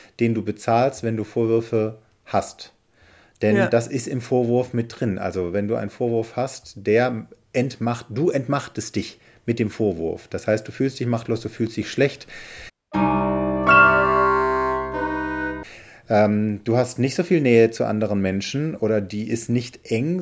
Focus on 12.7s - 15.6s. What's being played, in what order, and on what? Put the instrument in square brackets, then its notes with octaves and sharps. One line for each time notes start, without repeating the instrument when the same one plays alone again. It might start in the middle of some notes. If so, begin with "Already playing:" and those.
[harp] C2 D#4 G#5 [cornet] D5
[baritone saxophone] C3 [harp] E5 C6 [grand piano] C#6 F6 E7
[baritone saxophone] D#4 [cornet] B4